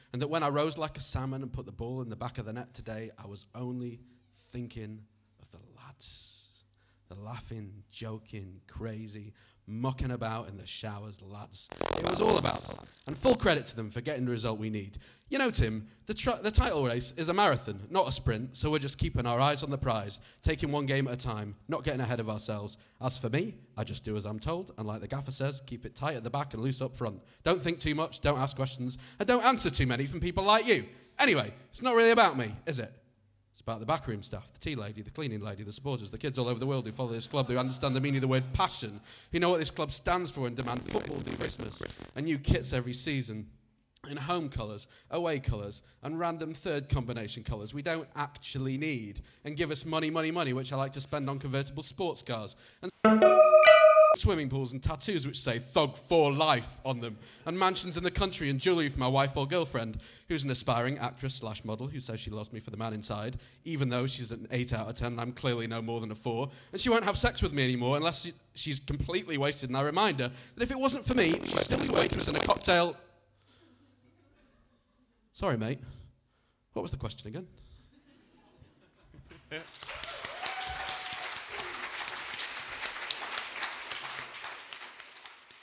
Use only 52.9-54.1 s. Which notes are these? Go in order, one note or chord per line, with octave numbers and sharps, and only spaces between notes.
A3
F#4 D#5
E5 F#6 D7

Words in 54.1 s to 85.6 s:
swimming pools, and tattoos which say Thug for Life on them, and mansions in the country, and jewellery for my wife or girlfriend, who's an aspiring actress slash model who says she loves me for the man inside, even though she's an 8 out of 10 and I'm clearly no more than a 4, and she won't have sex with me anymore unless she, she's completely wasted, and I remind her that if it wasn't for me, she'd still be waitress in a cocktail Sorry, mate. What was the question again?